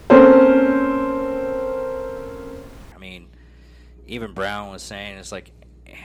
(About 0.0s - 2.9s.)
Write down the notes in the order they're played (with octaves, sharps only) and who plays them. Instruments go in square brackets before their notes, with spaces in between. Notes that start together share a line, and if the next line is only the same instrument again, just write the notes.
[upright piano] A#3 C4 C#4 A4 A#4 C5